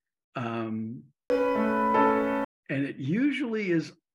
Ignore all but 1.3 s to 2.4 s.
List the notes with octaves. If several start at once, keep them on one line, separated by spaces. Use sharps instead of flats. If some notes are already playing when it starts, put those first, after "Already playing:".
Already playing: C#4 B4
A3
C#4 A4